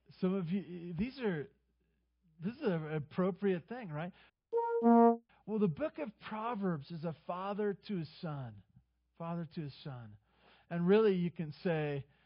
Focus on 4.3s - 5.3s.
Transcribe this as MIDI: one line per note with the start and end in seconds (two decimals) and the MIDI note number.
4.53 4.75 70
4.83 5.10 58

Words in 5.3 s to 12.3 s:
Well, the book of Proverbs is a father to his son. Father to his son. And really, you can say